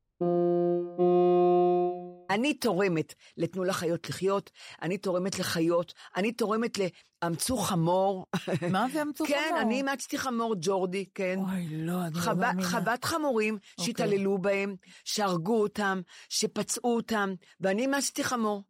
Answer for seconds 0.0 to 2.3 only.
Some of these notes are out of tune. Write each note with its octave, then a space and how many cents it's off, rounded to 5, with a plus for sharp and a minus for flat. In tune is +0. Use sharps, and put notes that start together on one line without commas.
F3 -5
F3 +30